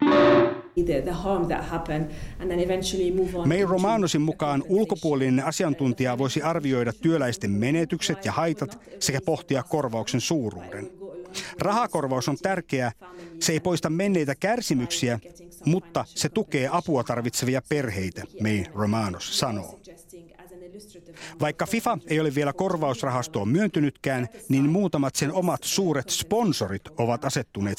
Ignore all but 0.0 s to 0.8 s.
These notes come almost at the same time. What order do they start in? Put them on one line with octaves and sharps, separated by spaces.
D4 F#4 D5 F4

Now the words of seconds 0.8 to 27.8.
the, the harm that happened, and then eventually move on. May Romanosin mukaan ulkopuolinen asiantuntija voisi arvioida työläisten menetykset ja haitat sekä pohtia korvauksen suuruuden. Rahakorvaus on tärkeä. Se ei poista menneitä kärsimyksiä, mutta se tukee apua tarvitsevia perheitä, May Romanos sanoo. Vaikka FIFA ei ole vielä korvausrahastoon myöntynytkään, niin muutamat sen omat suuret sponsorit ovat asettuneet